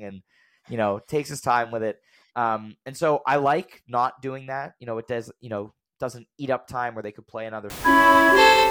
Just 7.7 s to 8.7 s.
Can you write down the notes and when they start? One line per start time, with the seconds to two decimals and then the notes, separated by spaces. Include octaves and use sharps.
7.84 C#4 E4 B5 G#6
8.35 G4 A4 C5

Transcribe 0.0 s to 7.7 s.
and you know takes his time with it. Um, and so I like not doing that. You know, it does you know doesn't eat up time where they could play another